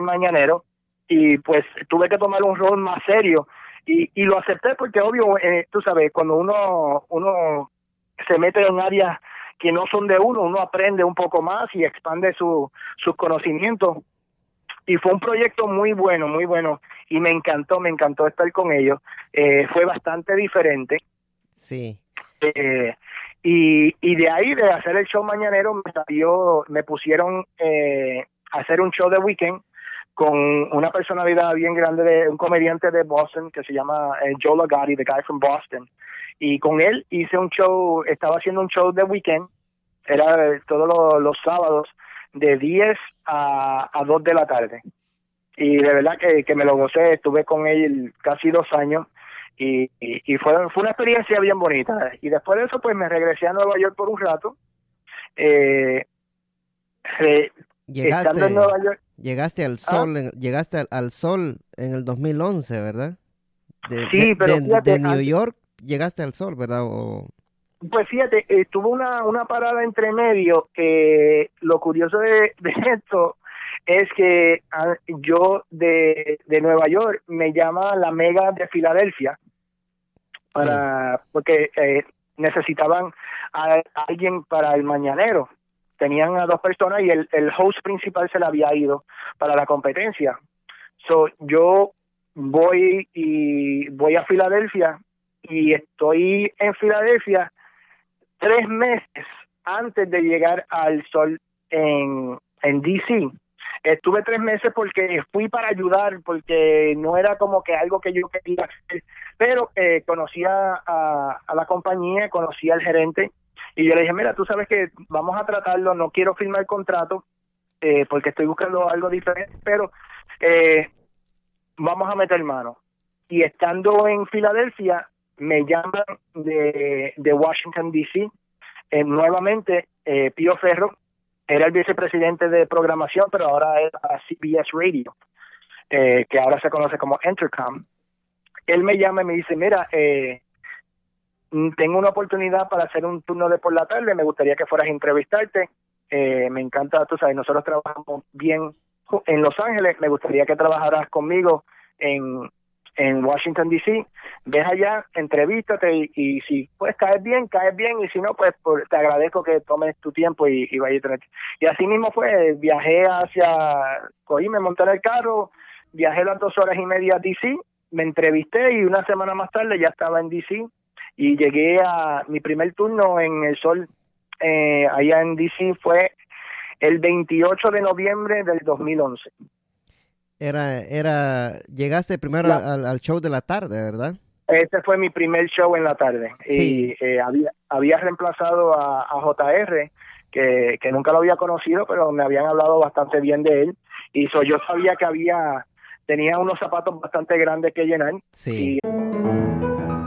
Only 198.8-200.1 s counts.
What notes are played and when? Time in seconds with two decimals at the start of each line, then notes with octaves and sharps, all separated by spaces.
198.84 A3
198.98 D5
199.12 G#3
199.24 A2
199.38 E2
199.62 B4
199.78 E2
199.89 D#6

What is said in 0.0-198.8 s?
Mañanero, y pues tuve que tomar un rol más serio y, y lo acepté porque obvio, eh, tú sabes, cuando uno, uno se mete en áreas que no son de uno, uno aprende un poco más y expande su, sus conocimientos y fue un proyecto muy bueno, muy bueno y me encantó, me encantó estar con ellos. Eh, fue bastante diferente. Sí. Eh, y, y de ahí, de hacer el show mañanero, me salió, me pusieron eh, a hacer un show de weekend con una personalidad bien grande, de un comediante de Boston que se llama Joe Lagari, the guy from Boston. Y con él hice un show, estaba haciendo un show de weekend, era todos los sábados, de 10 a, a 2 de la tarde. Y de verdad que, que me lo gocé, estuve con él casi dos años y, y, fue, fue una experiencia bien bonita. Y después de eso, pues me regresé a Nueva York por un rato. Eh, llegaste, en Nueva York, llegaste al ah. sol, llegaste al, sol en el 2011, ¿verdad? De, sí, pero de, New York llegaste al sol, ¿verdad? O... Pues fíjate, eh, tuvo una, una parada entre medio que lo curioso de, esto es que ah, yo de, de Nueva York me llama la Mega de Filadelfia para porque eh, necesitaban a, alguien para el mañanero. Tenían a dos personas y el, el host principal se le había ido para la competencia. So, yo voy y voy a Filadelfia y estoy en Filadelfia tres meses antes de llegar al sol en, en DC. Estuve tres meses porque fui para ayudar, porque no era como que algo que yo quería hacer, pero eh, conocía a, la compañía, conocía al gerente y yo le dije, mira, tú sabes que vamos a tratarlo, no quiero firmar el contrato eh, porque estoy buscando algo diferente, pero eh, vamos a meter mano. Y estando en Filadelfia, me llaman de, de Washington, D.C., eh, nuevamente eh, Pío Ferro, era el vicepresidente de programación, pero ahora es a CBS Radio, eh, que ahora se conoce como Entercom. Él me llama y me dice, mira, eh, tengo una oportunidad para hacer un turno de por la tarde, me gustaría que fueras a entrevistarte. Eh, me encanta, tú sabes, nosotros trabajamos bien en Los Ángeles, me gustaría que trabajaras conmigo en, en Washington, D.C. Ves allá, entrevístate y, si pues caes bien, caes bien y si no, pues te agradezco que tomes tu tiempo y, vayas a Y así mismo fue, viajé hacia, cogí, me monté en el carro, viajé las dos horas y media a D.C., me entrevisté y una semana más tarde ya estaba en D.C., y llegué a mi primer turno en el sol eh, allá en DC fue el 28 de noviembre del 2011. Era, era, llegaste primero al, show de la tarde, ¿verdad? Ese fue mi primer show en la tarde. Y eh, había, había reemplazado a, a JR, que, que nunca lo había conocido, pero me habían hablado bastante bien de él. Y so, yo sabía que había tenía unos zapatos bastante grandes que llenar y